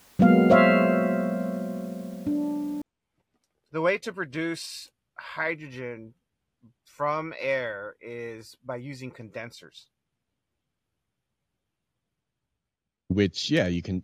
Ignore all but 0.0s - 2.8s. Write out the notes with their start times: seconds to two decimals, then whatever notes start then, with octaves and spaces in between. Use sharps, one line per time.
0.19 F#3 G#3 A#3 B3 F5
0.50 C5 C#5 E5 F5
2.27 D4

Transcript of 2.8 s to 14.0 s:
the way to produce hydrogen from air is by using condensers. Which, yeah, you can.